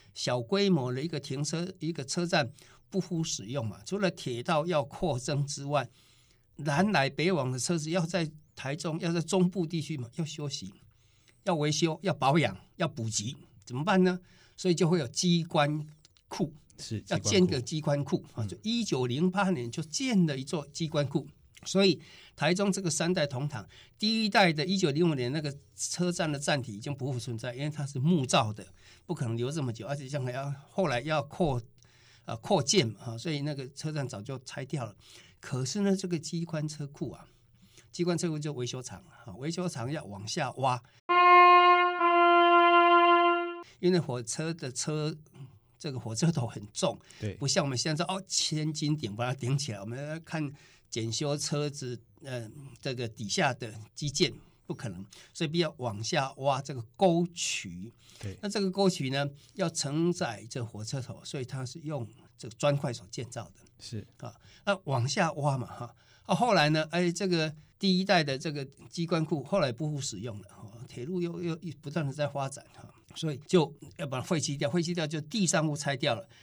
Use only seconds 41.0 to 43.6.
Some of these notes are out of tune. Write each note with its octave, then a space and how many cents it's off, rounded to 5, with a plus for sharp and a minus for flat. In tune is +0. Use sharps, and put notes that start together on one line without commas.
F4 +30
F4 -15